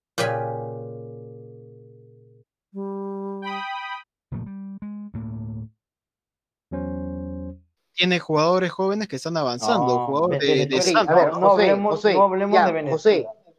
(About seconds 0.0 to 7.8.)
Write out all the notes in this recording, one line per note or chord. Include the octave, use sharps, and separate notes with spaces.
A#2 C#3 G4 B4 G#5 B5
G3
G5 B5 D#6
F#1 A#2 F3 A3
G3
G#3
D2 A2 A#3
E2 F#3 C#4 C5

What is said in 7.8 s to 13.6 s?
tiene jugadores jóvenes que están avanzando, jugadores de, no hablemos, de Venezuela.